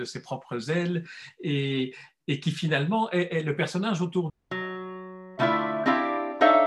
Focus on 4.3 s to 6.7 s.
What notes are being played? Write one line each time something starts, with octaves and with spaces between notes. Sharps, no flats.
F#3
D3 A3 E4 F4 D5 E5
C4 D4 E4 G4 D5 F5
D4 D#4 A4 C#5 E5 F5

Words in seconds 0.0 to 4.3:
ses propres ailes et et qui finalement est, le personnage autour